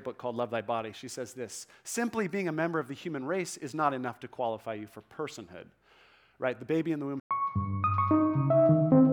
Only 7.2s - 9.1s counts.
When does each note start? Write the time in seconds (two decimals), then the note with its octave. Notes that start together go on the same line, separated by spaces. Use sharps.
7.31 C#6
7.56 G2
7.84 D#6
7.98 C#6
8.11 D#4
8.35 C#3
8.50 E5
8.69 D#3
8.92 C4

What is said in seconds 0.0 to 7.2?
book called Love Thy Body. She says this Simply being a member of the human race is not enough to qualify you for personhood. Right? The baby in the womb